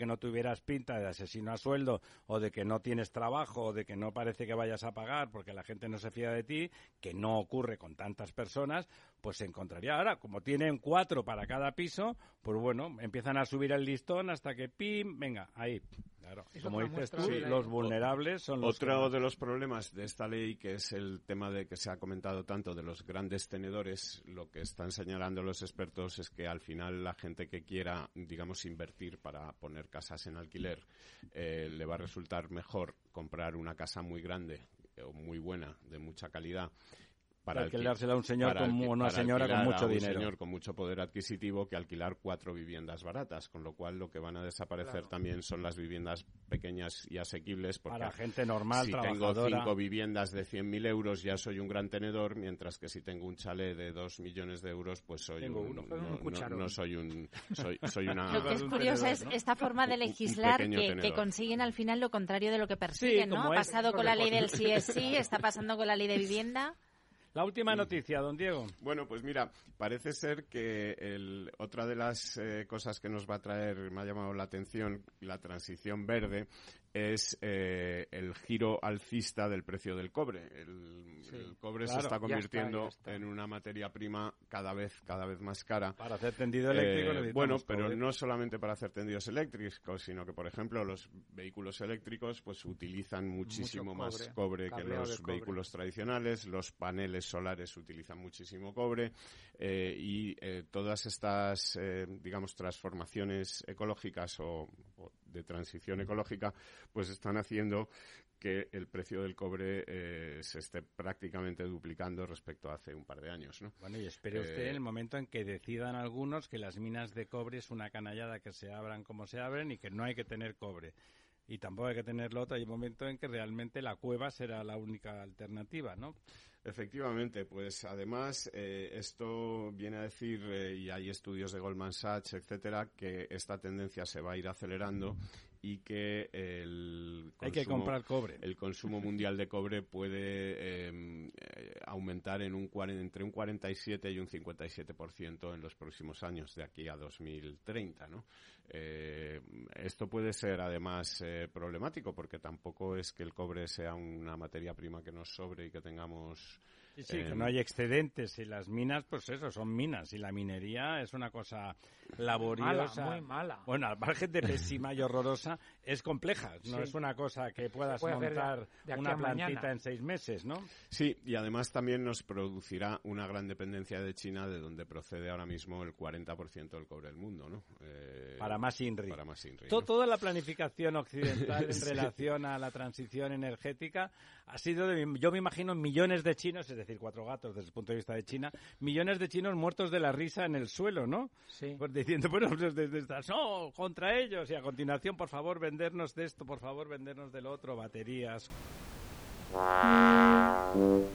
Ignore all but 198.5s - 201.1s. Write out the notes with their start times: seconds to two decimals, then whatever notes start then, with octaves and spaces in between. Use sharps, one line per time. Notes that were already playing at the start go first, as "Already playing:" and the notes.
199.52 F#2
199.83 A#3
200.74 G2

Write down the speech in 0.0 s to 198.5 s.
que no tuvieras pinta de asesino a sueldo o de que no tienes trabajo o de que no parece que vayas a pagar porque la gente no se fía de ti, que no ocurre con tantas personas, pues se encontraría. Ahora, como tienen cuatro para cada piso, pues bueno, empiezan a subir el listón hasta que pim, venga, ahí. Claro. Como dices tú, los vulnerables son los Otro de los problemas de esta ley, que es el tema de que se ha comentado tanto de los grandes tenedores, lo que están señalando los expertos es que al final la gente que quiera, digamos, invertir para poner casas en alquiler, eh, le va a resultar mejor comprar una casa muy grande o muy buena, de mucha calidad, para alquilársela a un señor con, una señora con mucho dinero. Un señor con mucho poder adquisitivo que alquilar cuatro viviendas baratas, con lo cual lo que van a desaparecer también son las viviendas pequeñas y asequibles. Porque para gente normal, si tengo cinco viviendas de 100.000 euros ya soy un gran tenedor, mientras que si tengo un chalet de dos millones de euros pues soy un, no, soy un soy, soy una. Lo que es curioso es esta forma de legislar que, consiguen al final lo contrario de lo que persiguen, ¿no? Ha pasado con la ley del CSI, está pasando con la ley de vivienda. La última noticia, don Diego. Bueno, pues mira, parece ser que el, otra de las eh, cosas que nos va a traer, me ha llamado la atención, la transición verde, es eh, el giro alcista del precio del cobre. El, cobre se está convirtiendo en una materia prima cada vez cada vez más cara. Para hacer tendido eléctrico. Eh, bueno, pero no solamente para hacer tendidos eléctricos, sino que por ejemplo los vehículos eléctricos pues utilizan muchísimo más cobre que los vehículos tradicionales. Los paneles solares utilizan muchísimo cobre eh, y todas estas digamos transformaciones ecológicas o, o de transición ecológica pues están haciendo que el precio del cobre eh, se esté prácticamente duplicando respecto a hace un par de años, ¿no? Bueno, y espere usted en el eh, momento en que decidan algunos que las minas de cobre es una canallada que se abran como se abren y que no hay que tener cobre. Y tampoco hay que tenerlo otro. Hay un momento en que realmente la cueva será la única alternativa, ¿no? Efectivamente, pues además eh, esto viene a decir, y hay estudios de Goldman Sachs, etcétera, que esta tendencia se va a ir acelerando y que el consumo, Hay que comprar cobre. el consumo mundial de cobre puede em, eh, aumentar en un entre un 47 y un 57% en los próximos años de aquí a 2030 ¿no? Eh, esto puede ser además eh, problemático porque tampoco es que el cobre sea una materia prima que nos sobre y que tengamos Sí, que no hay excedentes y las minas, pues eso, son minas y la minería es una cosa laboriosa. muy mala. Bueno, al margen de pésima y horrorosa, es compleja. No es una cosa que puedas montar una plantita en seis meses, ¿no? Sí, y además también nos producirá una gran dependencia de China, de donde procede ahora mismo el 40% del cobre del mundo, ¿no? Eh, para más INRI. Para más INRI. Toda la planificación occidental en relación a la transición energética ha sido, de, yo me imagino, millones de chinos, es decir, cuatro gatos desde el punto de vista de China, millones de chinos muertos de la risa en el suelo, ¿no? Sí. Pues diciendo, bueno, pues desde estas, no, contra ellos, y a continuación, por favor, vendernos de esto, por favor, vendernos del otro, baterías,